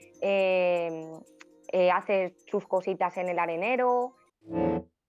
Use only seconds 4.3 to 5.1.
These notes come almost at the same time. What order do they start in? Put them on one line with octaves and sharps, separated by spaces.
A2 D3 F3 E2 F#3